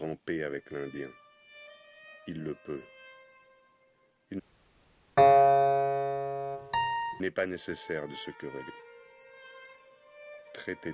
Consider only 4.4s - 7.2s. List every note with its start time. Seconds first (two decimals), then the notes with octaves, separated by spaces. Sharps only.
5.18 C#3
6.74 A#5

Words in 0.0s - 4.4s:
en paix avec l'Indien, il le peut. Il